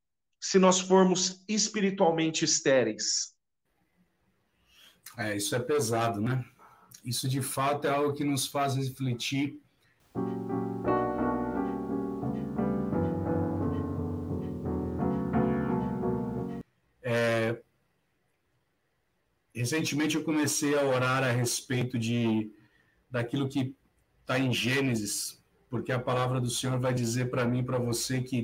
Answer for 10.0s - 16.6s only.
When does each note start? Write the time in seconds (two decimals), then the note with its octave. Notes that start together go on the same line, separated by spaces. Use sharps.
10.15 A#2 F#3 C#4 G4
10.49 A#2 F#3 C#4 G4
10.84 B1 B2 A#3 D4 F#4
11.18 B1 B2 A#3 D4 F#4
11.53 B2 G3 A#3 C#4 G4
11.87 B2 G3 A#3 C#4 G4
12.22 D2 C#3 G3 B3
12.56 D2 C#3 G3 B3
12.92 G1 F#2 E3 B3
13.25 G1 F#2 E3 B3
13.60 F#1 E2 D3
13.95 F#1 E2 D3
14.29 E1 E2 D3 F#3
14.64 E1 E2 D3 F#3
14.99 D2 C#3 F#3 B3
15.33 D2 C#3 F#3 B3
15.67 C#2 B2 F#3 A#3
16.02 C#2 B2 F#3 A#3
16.37 C#3 F#3 A#3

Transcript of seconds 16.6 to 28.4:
É... Recentemente eu comecei a orar a respeito de daquilo que está em Gênesis, porque a palavra do Senhor vai dizer para mim para você que